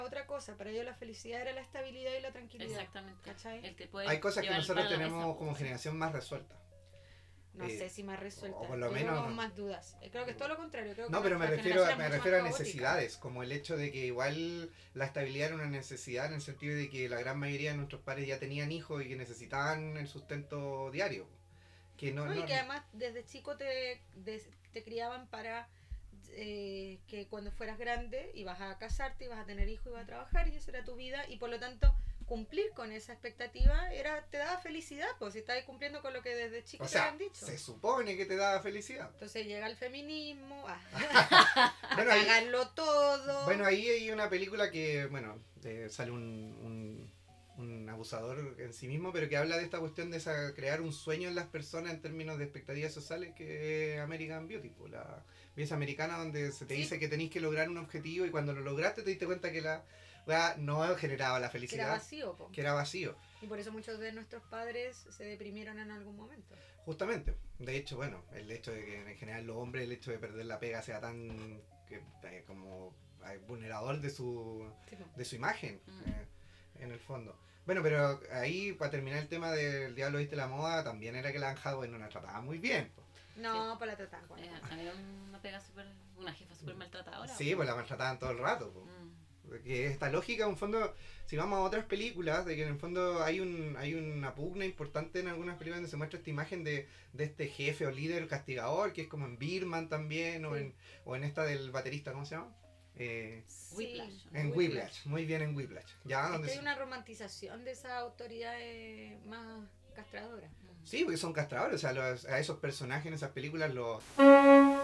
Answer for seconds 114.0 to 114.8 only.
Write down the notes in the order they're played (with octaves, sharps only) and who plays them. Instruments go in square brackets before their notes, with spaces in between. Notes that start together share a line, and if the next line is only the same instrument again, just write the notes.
[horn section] C#4